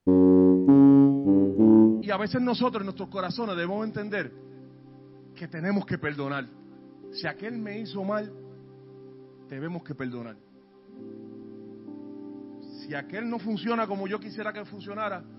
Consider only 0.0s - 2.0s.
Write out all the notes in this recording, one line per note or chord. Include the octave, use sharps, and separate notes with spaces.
F#2
C#3
G2
A2